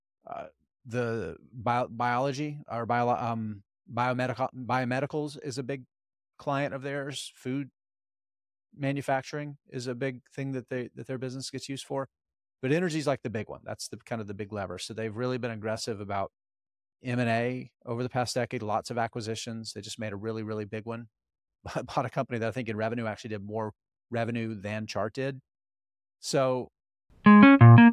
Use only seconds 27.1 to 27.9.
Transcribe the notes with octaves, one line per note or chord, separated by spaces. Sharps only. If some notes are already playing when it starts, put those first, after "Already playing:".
G#3
C#4
A#2
A#3